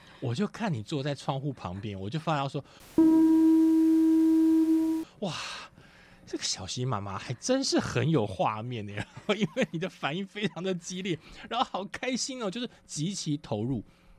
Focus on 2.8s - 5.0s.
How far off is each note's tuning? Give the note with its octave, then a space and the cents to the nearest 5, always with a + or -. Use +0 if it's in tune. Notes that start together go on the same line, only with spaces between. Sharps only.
E4 -45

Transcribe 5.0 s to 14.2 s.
哇。这个小溪妈妈还真是很有画面的，然 后因为你的反应非常的激烈，然后好开心哦，就是极其投入。